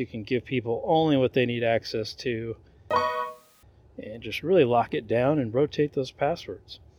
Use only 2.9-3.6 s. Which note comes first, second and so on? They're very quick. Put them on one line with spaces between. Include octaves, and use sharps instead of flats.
D#5 B4 C#6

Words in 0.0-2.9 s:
You can give people only what they need access to